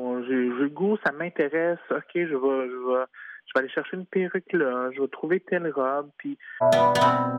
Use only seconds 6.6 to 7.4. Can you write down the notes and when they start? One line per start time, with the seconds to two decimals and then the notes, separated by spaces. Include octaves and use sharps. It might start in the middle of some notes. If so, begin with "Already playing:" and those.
Already playing: B2 D4 E4
6.72 G3 B3
6.95 B3
7.01 B2 C4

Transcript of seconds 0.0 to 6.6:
J'ai le goût, ça m'intéresse, ok, je vais, je vais, je vais aller chercher une perruque là, je vais trouver telle robe, puis